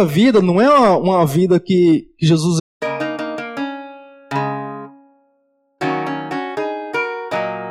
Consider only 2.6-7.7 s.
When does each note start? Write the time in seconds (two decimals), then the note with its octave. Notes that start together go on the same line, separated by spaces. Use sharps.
2.82 C#3 A#3 A#4 D#5
3.00 A#3 D#4
3.19 A#3 D#4
3.38 A#3
3.57 C#4
4.31 C#3 G#3
5.81 D#3 F#3 A#3 C#4 F#4
6.06 C#4
6.31 C#4 F#4
6.57 D#4 G#4
6.93 F#4 A#4
7.31 A#2 F#3 A#3 A#4 D#5